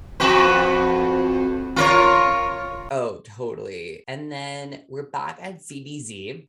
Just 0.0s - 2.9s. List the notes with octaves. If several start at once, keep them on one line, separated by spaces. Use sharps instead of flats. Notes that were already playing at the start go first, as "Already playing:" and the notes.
F2 F#4 B4
F4 A#4 C#5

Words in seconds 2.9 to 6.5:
Oh, totally. And then we're back at ZBZ.